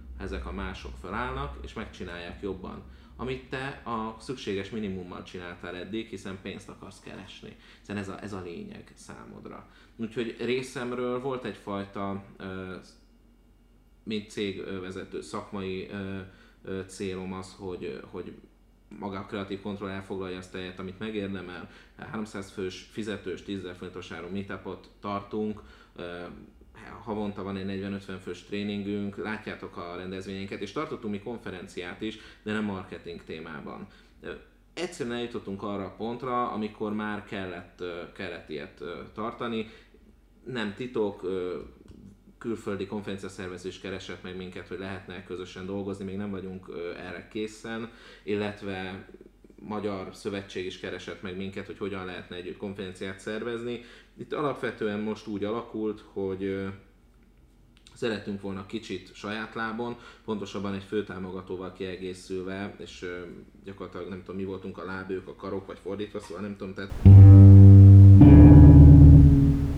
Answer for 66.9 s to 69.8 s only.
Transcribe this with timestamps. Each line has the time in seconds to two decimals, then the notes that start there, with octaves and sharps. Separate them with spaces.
67.05 G2
68.21 D1 D#2 C#3 D4